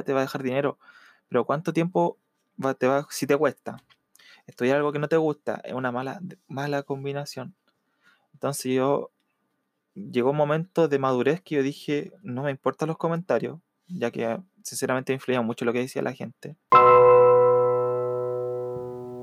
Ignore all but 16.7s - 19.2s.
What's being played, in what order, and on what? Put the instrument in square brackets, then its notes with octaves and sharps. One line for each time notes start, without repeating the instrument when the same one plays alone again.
[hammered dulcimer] B2 B3 [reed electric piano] C6 E6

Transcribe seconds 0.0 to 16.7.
te va a dejar dinero, pero ¿cuánto tiempo va, te va, si te cuesta? Estudiar algo que no te gusta es una mala, mala combinación. Entonces yo llegó un momento de madurez que yo dije, no me importan los comentarios, ya que sinceramente influía mucho lo que decía la gente,